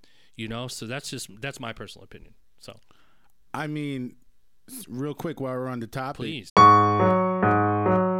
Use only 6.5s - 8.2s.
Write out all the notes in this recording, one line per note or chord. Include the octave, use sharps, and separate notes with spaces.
G#2 C#6
F#3
G#2
F#3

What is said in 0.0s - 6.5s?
You know, so that's just that's my personal opinion. So I mean, real quick while we're on the topic, Please.